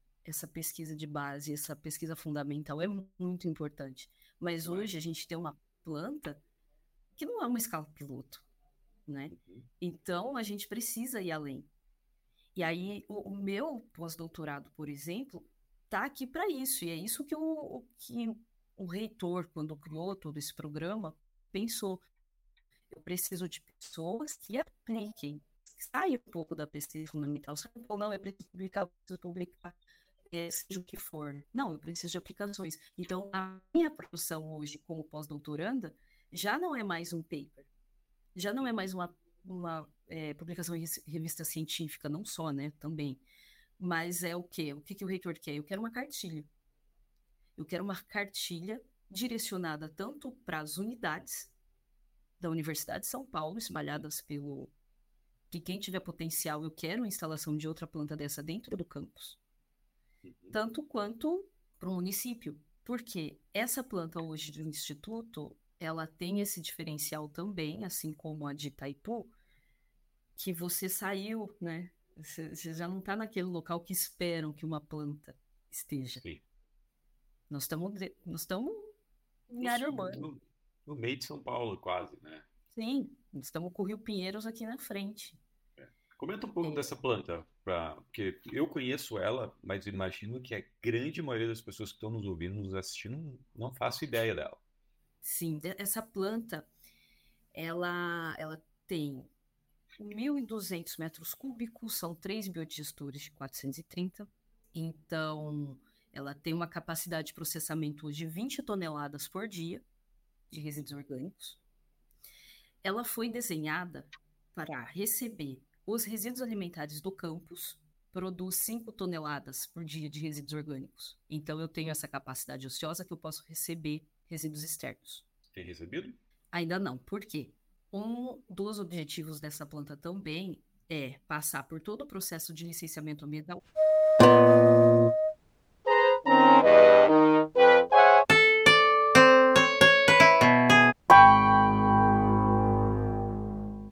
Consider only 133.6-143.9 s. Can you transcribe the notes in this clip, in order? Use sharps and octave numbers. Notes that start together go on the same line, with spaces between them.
D#5
A#2 B3
G#4 B4 C5 A#5
D#3 C4 C#4 A#5
E2 G2 B4 D#5
D#3 D#4 A#4
F2 B4 G5
G#4 C5 C#5 E5 F#5 G#5
A4
D5
C4
C#5
C#5
B4
E4
B2
G#4
G#1 G5 B5 C#6